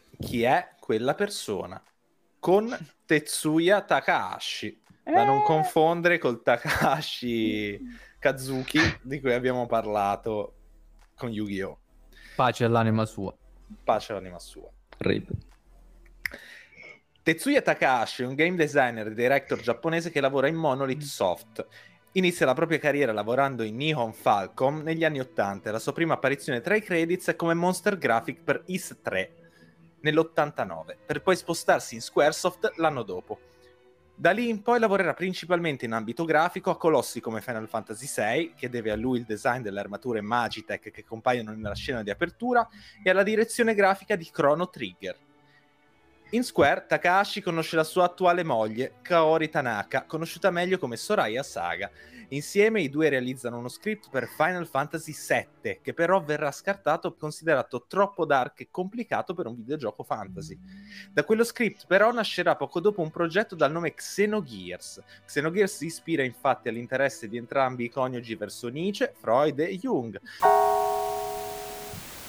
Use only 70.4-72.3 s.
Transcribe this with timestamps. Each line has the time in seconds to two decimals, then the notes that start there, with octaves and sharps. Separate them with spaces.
70.42 G#4 E5 F#5 G5 A#5 C#6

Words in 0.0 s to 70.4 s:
Chi è quella persona? Con Tetsuya Takahashi. Da Eh. non confondere col Takahashi Kazuki di cui abbiamo parlato con Yu-Gi-Oh! Pace all'anima sua. Pace all'anima sua. Rip. Tetsuya Takahashi è un game designer e director giapponese che lavora in Monolith Soft. Inizia la propria carriera lavorando in Nihon Falcom negli anni 80 e la sua prima apparizione tra i credits è come monster graphic per Is 3 nell'89, per poi spostarsi in Squaresoft l'anno dopo. Da lì in poi lavorerà principalmente in ambito grafico a colossi come Final Fantasy VI, che deve a lui il design delle armature Magitech che compaiono nella scena di apertura, e alla direzione grafica di Chrono Trigger. In Square, Takahashi conosce la sua attuale moglie, Kaori Tanaka, conosciuta meglio come Soraya Saga. Insieme i due realizzano uno script per Final Fantasy VII, che però verrà scartato considerato troppo dark e complicato per un videogioco fantasy. Da quello script però nascerà poco dopo un progetto dal nome Xenogears. Xenogears si ispira infatti all'interesse di entrambi i coniugi verso Nietzsche, Freud e Jung